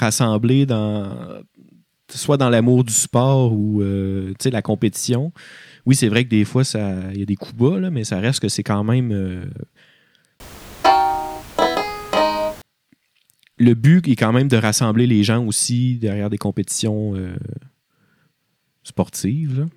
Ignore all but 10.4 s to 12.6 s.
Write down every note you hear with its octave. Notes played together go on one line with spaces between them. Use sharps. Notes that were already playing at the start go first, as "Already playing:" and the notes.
D#4 F#4 F5 G5 A5
B3 E4
G#4
G#3 D#4